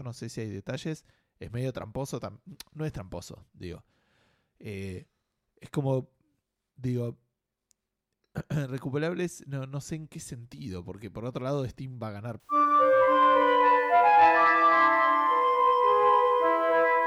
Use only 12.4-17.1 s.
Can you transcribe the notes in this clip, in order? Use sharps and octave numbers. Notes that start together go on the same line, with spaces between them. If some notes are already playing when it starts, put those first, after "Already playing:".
D4 D6
D6
C5
B5
D4 C6
B4 B5
B4 A5
B4 F5
G#5
E4 A5
D6
E4
D6
D4 C6
D4
B4
B4
G#4
B4
E4
B4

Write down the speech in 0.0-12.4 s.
No sé si hay detalles. Es medio tramposo. tam- No es tramposo, digo. Eh, es como, digo, recuperables, no, no sé en qué sentido, porque por otro lado Steam va a ganar